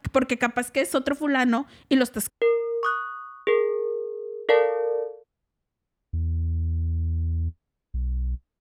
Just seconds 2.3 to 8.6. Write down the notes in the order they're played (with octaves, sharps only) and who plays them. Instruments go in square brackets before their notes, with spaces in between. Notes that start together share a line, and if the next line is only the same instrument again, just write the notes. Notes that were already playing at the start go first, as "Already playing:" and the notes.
[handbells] A#4
C#6 D#6 F#6
G#4 A#4
A4 A#4 D5 F5 A5
[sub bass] E2
B1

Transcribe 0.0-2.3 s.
porque capaz que es otro fulano y lo estás